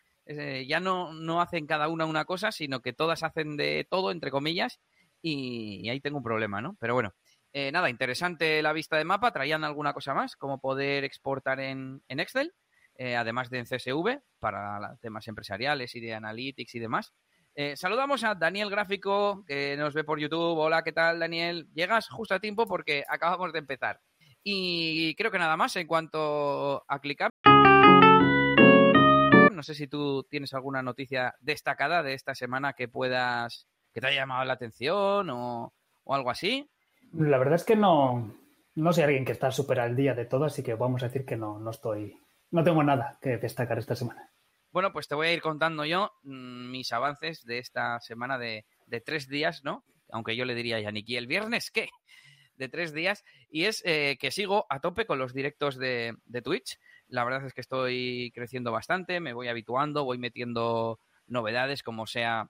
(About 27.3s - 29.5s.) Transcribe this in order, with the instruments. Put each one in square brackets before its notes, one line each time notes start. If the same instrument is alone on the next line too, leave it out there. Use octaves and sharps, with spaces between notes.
[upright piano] C#2 [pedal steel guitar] G#4
[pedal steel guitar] G4
[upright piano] C#3 F#3 [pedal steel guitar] G#4
[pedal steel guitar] A4
[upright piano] C#2 [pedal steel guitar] B4
[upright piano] C#3 F#3 A3 C4 [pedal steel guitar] C#5
[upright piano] C#2 [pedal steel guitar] D#5
[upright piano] C#3 F#3 A3 [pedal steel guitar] D5